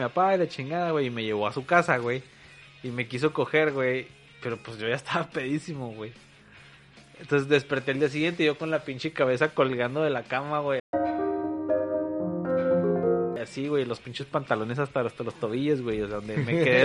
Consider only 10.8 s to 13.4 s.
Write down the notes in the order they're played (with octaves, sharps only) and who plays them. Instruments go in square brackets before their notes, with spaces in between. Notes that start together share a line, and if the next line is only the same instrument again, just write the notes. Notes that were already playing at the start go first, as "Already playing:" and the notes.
[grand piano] D#4 [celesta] C#5 F5
[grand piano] G4
D#4
[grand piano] D#4 [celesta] C5 D#5
[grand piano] D#4
F3
[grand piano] C4 [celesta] C5
[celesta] C5
[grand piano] F3
[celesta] G#4
[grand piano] F4
[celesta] A#4